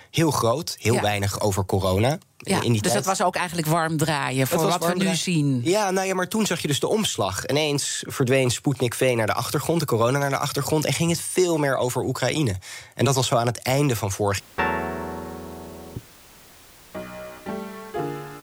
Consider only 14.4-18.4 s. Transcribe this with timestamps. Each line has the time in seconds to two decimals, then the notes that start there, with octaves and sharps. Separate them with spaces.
14.58 E2 F#3 A3 A#4 A5 A#5
16.95 B1
17.46 G3 A3
17.94 D3 A#3 F4 G#4